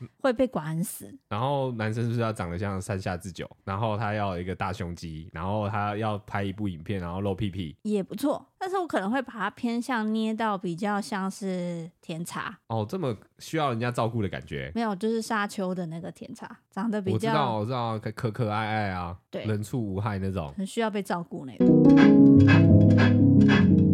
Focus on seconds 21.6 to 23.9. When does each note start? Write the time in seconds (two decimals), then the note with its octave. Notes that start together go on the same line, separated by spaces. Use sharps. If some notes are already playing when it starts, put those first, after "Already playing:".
Already playing: F#3 B3
21.68 D#3
21.85 C#4
22.02 G#3
22.19 C#3
22.36 G#2
22.52 E3
22.69 G#2
22.86 B3
23.03 B3
23.20 C#3
23.37 G#3
23.54 F#2
23.70 D#3